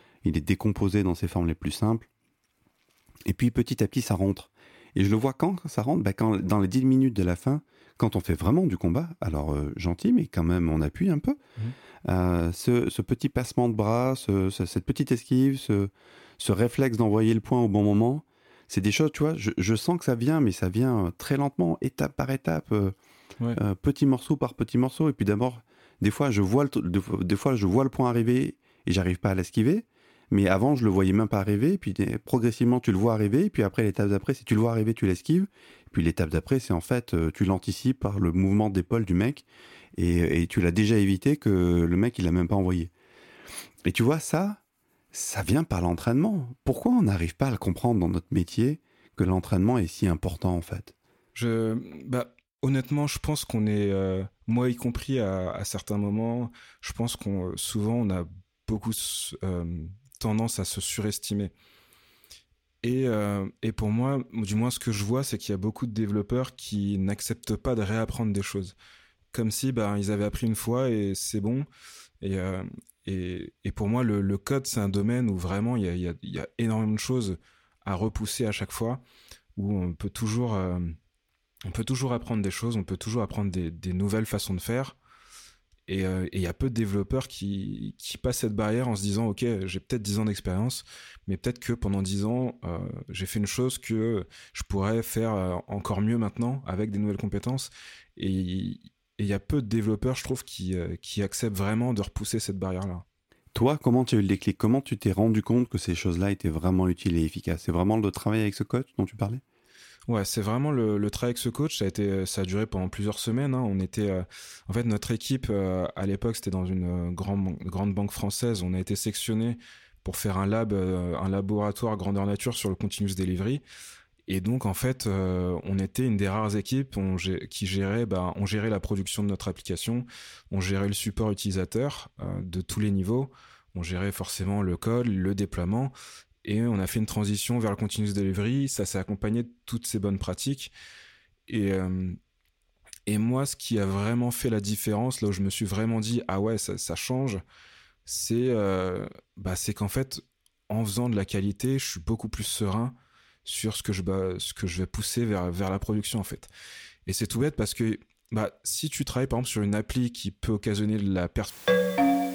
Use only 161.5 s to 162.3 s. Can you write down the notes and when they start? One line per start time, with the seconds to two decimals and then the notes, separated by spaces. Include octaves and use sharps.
161.68 F#3 B4
161.98 C#4 F5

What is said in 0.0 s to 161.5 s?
Il est décomposé dans ses formes les plus simples. Et puis petit à petit, ça rentre. Et je le vois quand ça rentre? Bah, quand, Dans les 10 minutes de la fin, quand on fait vraiment du combat, alors euh, gentil, mais quand même on appuie un peu, mmh. euh, ce, petit passement de bras, cette petite esquive, ce, réflexe d'envoyer le point au bon moment, c'est des choses, tu vois, je, je, sens que ça vient, mais ça vient très lentement, étape par étape. Euh, euh, petit morceau par petit morceau. Et puis d'abord, des fois, je vois le, des fois, je vois le point arriver et j'arrive pas à l'esquiver. Mais avant, je le voyais même pas arriver. Puis progressivement, tu le vois arriver. Et puis après, l'étape d'après, si tu le vois arriver, tu l'esquives. Puis l'étape d'après, c'est en fait, euh, tu l'anticipes par le mouvement d'épaule du mec. Et, tu l'as déjà évité que le mec, il l'a même pas envoyé. Et tu vois, ça, ça vient par l'entraînement. Pourquoi on n'arrive pas à le comprendre dans notre métier que l'entraînement est si important en fait? Je, bah, Honnêtement, je pense qu'on est, euh, moi y compris à, certains moments, je pense qu'on souvent on a beaucoup euh, tendance à se surestimer. Et, euh, et, pour moi, du moins ce que je vois, c'est qu'il y a beaucoup de développeurs qui n'acceptent pas de réapprendre des choses. Comme si ben, ils avaient appris une fois et c'est bon. Et, et, et, pour moi, le, le code, c'est un domaine où vraiment il y a, y, a, y a, énormément de choses à repousser à chaque fois, où on peut toujours on peut toujours apprendre des choses, on peut toujours apprendre des, nouvelles façons de faire. Euh, et il y a peu de développeurs qui, passent cette barrière en se disant, OK, j'ai peut-être 10 ans d'expérience, mais peut-être que pendant 10 ans, euh, j'ai fait une chose que je pourrais faire euh, encore mieux maintenant avec des nouvelles compétences. Et il y a peu de développeurs, je trouve, qui, qui acceptent vraiment de repousser cette barrière-là. Toi, comment tu as eu le déclic? Comment tu t'es rendu compte que ces choses-là étaient vraiment utiles et efficaces? C'est vraiment le travail avec ce coach dont tu parlais? Ouais, c'est vraiment le, travail avec ce coach. Ça a été, ça a duré pendant plusieurs semaines. Hein. On était, euh, en fait, notre équipe euh, à l'époque, c'était dans une euh, grande, grande banque française. On a été sectionné pour faire un lab, un laboratoire grandeur nature sur le continuous delivery. Et donc, en fait, on était une des rares équipes qui gérait, bah, on gérait la production de notre application, on gérait le support utilisateur de tous les niveaux, on gérait forcément le code, le déploiement, et on a fait une transition vers le continuous delivery. Ça s'est accompagné de toutes ces bonnes pratiques. Et, euh, et moi, ce qui a vraiment fait la différence, là où je me suis vraiment dit, ah ouais, ça, change, c'est euh, bah, qu'en fait, en faisant de la qualité, je suis beaucoup plus serein sur ce que je, bah, ce que je vais pousser vers, vers la production, en fait. Et c'est tout bête parce que bah, si tu travailles, par exemple, sur une appli qui peut occasionner de la perte